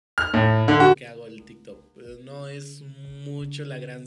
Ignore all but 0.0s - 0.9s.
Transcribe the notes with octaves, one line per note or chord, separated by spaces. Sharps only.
F6
A2
D3
F#4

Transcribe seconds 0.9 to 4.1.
que hago el TikTok. No es mucho la gran